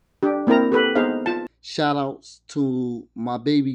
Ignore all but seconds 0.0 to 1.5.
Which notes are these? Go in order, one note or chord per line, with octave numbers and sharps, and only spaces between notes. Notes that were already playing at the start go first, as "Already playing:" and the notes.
D4 G4
A#3 C4 E4 A#4 A#5
G4 A4 B4
B3 D#4 G#4 C5 F5
F4 A5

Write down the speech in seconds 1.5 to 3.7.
shout outs to my baby